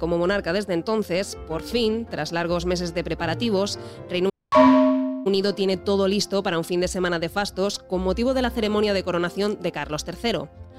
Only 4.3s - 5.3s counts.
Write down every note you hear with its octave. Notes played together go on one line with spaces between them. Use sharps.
C4 D#5 B5 C#6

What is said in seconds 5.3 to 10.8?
Unido tiene todo listo para un fin de semana de fastos con motivo de la ceremonia de coronación de Carlos III.